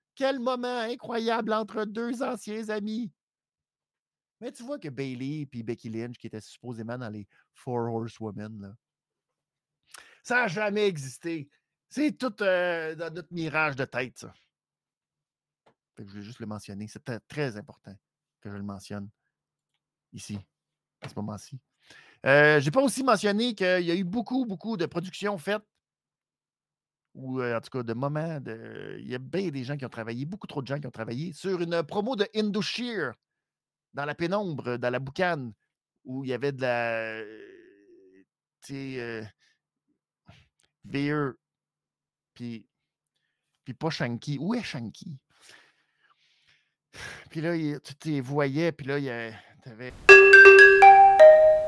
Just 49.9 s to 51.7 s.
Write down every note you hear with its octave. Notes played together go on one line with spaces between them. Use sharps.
G4 G#6
G6
G4
G#6
G5
D#5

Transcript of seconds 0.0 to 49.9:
Quel moment incroyable entre deux anciens amis! Mais tu vois que Bailey et Becky Lynch, qui étaient supposément dans les Four Horsewomen, là, ça n'a jamais existé. C'est tout euh, dans notre mirage de tête, ça. Je vais juste le mentionner. C'est très important que je le mentionne ici à ce moment-ci. Euh, je n'ai pas aussi mentionné qu'il y a eu beaucoup, beaucoup de productions faites, ou euh, en tout cas de moments. De... Il y a bien des gens qui ont travaillé, beaucoup trop de gens qui ont travaillé sur une promo de Indoshire dans la pénombre, dans la boucane, où il y avait de la. Tu sais. Euh, puis, puis pas Shanky. Où est Shanky? Puis là, tu les voyais, puis là, tu